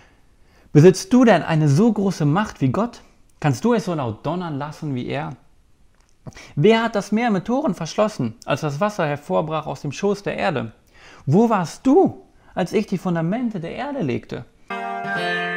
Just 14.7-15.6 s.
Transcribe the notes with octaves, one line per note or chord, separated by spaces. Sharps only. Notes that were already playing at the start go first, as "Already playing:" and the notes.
Already playing: G3 A#3
G3
F3 A3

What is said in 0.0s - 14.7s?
Besitzt du denn eine so große Macht wie Gott? Kannst du es so laut donnern lassen wie er? Wer hat das Meer mit Toren verschlossen, als das Wasser hervorbrach aus dem Schoß der Erde? Wo warst du, als ich die Fundamente der Erde legte.